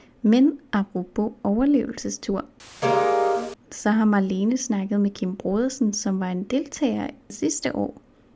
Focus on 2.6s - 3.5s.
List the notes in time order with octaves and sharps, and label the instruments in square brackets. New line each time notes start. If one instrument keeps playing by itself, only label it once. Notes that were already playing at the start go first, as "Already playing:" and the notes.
[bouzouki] G3 G#3 A#3 D#4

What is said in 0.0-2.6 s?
Men apropos overlevelsestur,